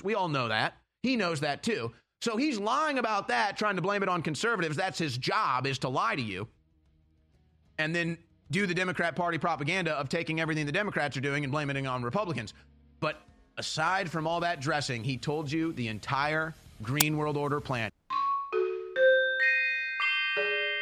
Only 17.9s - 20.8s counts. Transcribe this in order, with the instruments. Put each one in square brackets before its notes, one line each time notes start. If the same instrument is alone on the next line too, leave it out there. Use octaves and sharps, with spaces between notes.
[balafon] C6 C#6
F#4 A4
[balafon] C5 [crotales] G6
[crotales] A#6 C7 D#7
D6 C7 G7
[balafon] G#4 D5